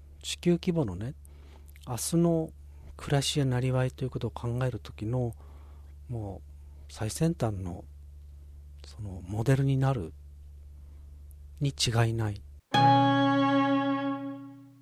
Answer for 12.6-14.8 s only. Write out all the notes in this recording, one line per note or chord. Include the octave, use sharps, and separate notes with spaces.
B2 D#3 C#4 G#5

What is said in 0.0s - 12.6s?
地球規模のね、明日の暮らしやなりわいということを考える時のもう最先端のそのモデルになるに違いない